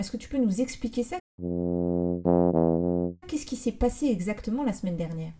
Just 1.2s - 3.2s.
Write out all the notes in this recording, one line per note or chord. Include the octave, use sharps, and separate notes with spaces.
F2
F2
E2
F2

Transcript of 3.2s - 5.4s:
Qu'est-ce qui s'est passé exactement la semaine dernière?